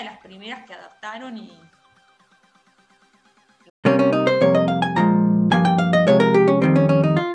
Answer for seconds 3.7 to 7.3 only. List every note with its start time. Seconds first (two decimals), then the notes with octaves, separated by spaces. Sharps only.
3.85 C3 G3 A#3 C#4
3.99 C#4
4.13 D#4
4.27 C5
4.41 F2 C3 G3 A#3 C#5
4.55 D#5
4.68 F5
4.82 G#5
4.96 A#2 F3 G#3 A#5
5.51 G2 F3 A#3 G#5
5.65 G5
5.78 F5
5.93 D#5
6.07 C3 F3 G#3 C#5
6.20 A#4
6.34 G4
6.48 C#4
6.61 F2 D#3 G3 C4
6.76 C#4
6.89 C#4
7.04 D#4
7.17 F4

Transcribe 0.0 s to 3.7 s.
de las primeras que adaptaron y, y